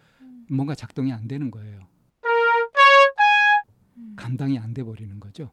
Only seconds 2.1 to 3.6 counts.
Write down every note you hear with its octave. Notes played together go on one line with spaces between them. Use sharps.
A#4
C#5
G#5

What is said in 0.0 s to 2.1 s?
음, 뭔가 작동이 안 되는 거예요.